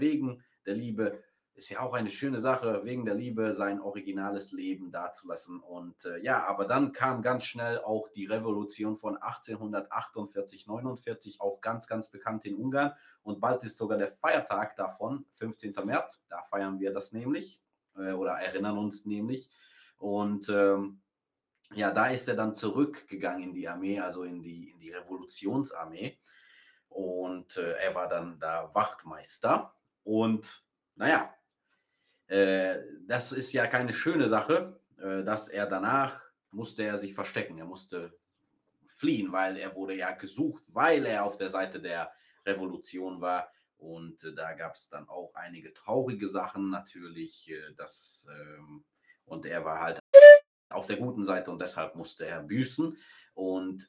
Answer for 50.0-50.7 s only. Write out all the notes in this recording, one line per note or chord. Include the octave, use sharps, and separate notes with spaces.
C#5
D5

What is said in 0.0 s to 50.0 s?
wegen der Liebe ist ja auch eine schöne Sache, wegen der Liebe sein originales Leben dazulassen. Und äh, ja, aber dann kam ganz schnell auch die Revolution von 1848, 49, auch ganz, ganz bekannt in Ungarn. Und bald ist sogar der Feiertag davon, 15. März. Da feiern wir das nämlich äh, oder erinnern uns nämlich. Und ähm, ja, da ist er dann zurückgegangen in die Armee, also in die, in die Revolutionsarmee. Und äh, er war dann da Wachtmeister. Und naja, äh, das ist ja keine schöne Sache, äh, dass er danach musste er sich verstecken. Er musste fliehen, weil er wurde ja gesucht, weil er auf der Seite der Revolution war. Und äh, da gab es dann auch einige traurige Sachen natürlich. Äh, das, ähm, und er war halt